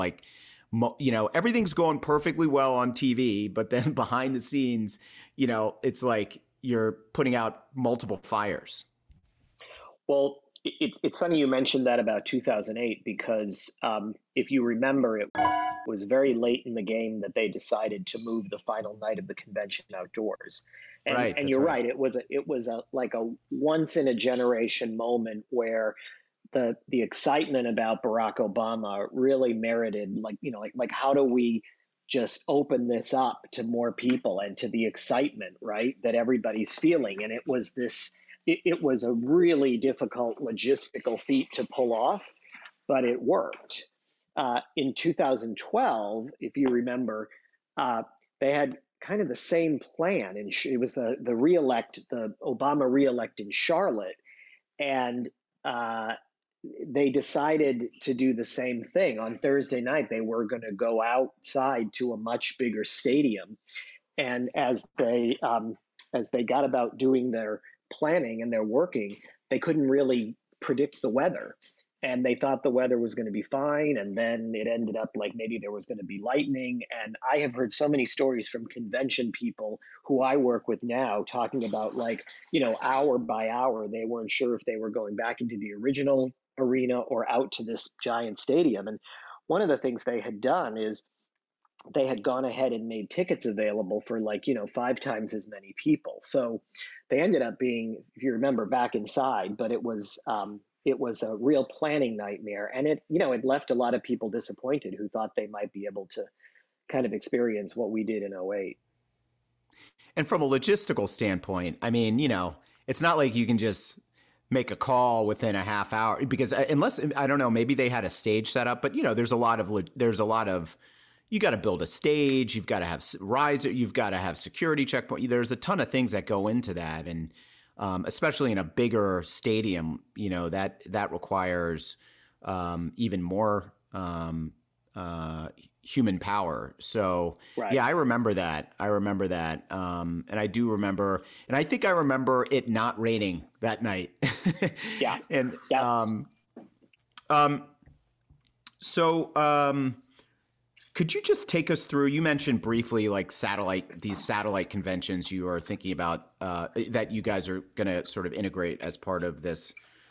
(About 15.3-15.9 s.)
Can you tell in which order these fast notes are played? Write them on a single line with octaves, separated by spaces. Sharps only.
G#6 F#5 F5 B5